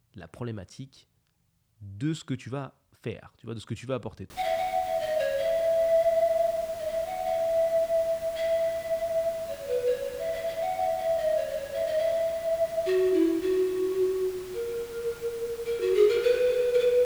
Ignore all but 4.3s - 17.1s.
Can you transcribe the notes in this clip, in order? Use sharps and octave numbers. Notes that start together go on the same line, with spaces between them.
F#5
E5
F#5
E5
D#5
C#5
E5
D#5
E5
F#5
E5
E5
C#5
B4
C#5
C#5
E5
E5
E5
F#5
E5
E5
D#5
C#5
D#5
C#5
E5
D#5
E5
F#4
E4
F#4
A#4
A#4
F#4
G#4
A#4
B4
A#4
B4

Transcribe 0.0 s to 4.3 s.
la problématique de ce que tu vas faire, tu vois, de ce que tu vas apporter de